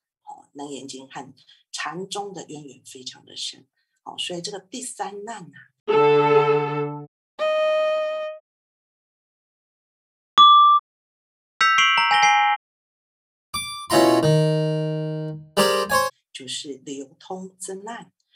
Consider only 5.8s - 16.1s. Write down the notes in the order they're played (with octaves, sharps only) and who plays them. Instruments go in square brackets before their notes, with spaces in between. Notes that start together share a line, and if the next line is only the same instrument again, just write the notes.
[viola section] D3 A4
[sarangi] D#5
[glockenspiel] D6
E6 G6 B6 C#7 F7
C#6 C7 D7 F7 F#7
A#5
G#5 A#6 G7
G#5 C7 D7 G7
[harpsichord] D6
B2 C#4 E4 F4 A#5 C6
D#3
G3 G4 G#4 A#4 C5
C5 C#5 G#5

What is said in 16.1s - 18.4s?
就是流通之难。